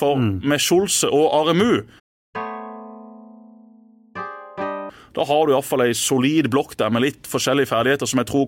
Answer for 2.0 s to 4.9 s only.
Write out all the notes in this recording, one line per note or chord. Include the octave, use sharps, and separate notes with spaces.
A3 B3 C5 C#5
G4 G#4 C5 D5
G3 D4 G4 D#5